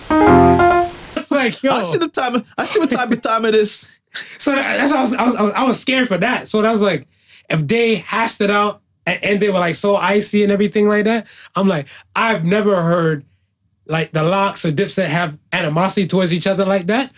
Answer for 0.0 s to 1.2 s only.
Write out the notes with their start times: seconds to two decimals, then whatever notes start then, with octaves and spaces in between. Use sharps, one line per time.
0.10 D#4
0.21 G#4
0.27 F2 C3 F3 F4
0.59 F4
0.70 F4